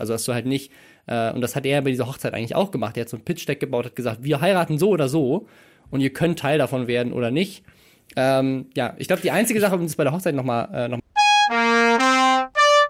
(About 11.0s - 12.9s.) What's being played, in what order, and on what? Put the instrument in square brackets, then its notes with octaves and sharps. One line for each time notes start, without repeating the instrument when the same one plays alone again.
[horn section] G#5
A#3
C4
D5